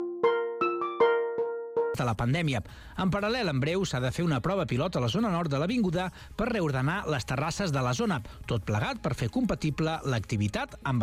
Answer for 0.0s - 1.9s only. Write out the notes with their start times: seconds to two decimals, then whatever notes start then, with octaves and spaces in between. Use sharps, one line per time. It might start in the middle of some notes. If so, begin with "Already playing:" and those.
Already playing: F4
0.23 A#4 C6
0.61 F4 E6
0.81 D6
1.00 A#4 C6
1.38 A#4
1.77 A#4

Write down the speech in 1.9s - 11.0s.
de la pandèmia. En paral·lel, en breu, s'ha de fer una prova pilot a la zona nord de l'avinguda per reordenar les terrasses de la zona, tot plegat per fer compatible l'activitat amb